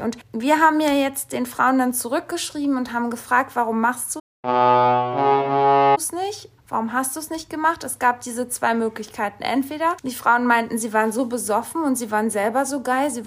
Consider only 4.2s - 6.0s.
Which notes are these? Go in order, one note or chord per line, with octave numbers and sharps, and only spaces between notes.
B2
C#3
C#3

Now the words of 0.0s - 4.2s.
Und wir haben ja jetzt den Frauen dann zurückgeschrieben und haben gefragt, warum machst du